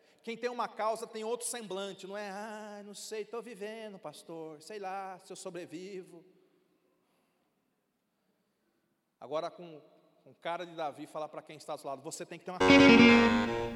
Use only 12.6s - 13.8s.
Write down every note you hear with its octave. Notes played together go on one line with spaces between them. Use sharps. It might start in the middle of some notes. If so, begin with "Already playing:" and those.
Already playing: F#2
C#4
C#4
A#3
A#3
G#2
A#2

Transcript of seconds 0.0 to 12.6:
quem tem uma causa tem outro semblante, não é, ah, não sei, estou vivendo, pastor, sei lá se eu sobrevivo. Agora, com, com cara de Davi, falar para quem está do lado: você tem que ter uma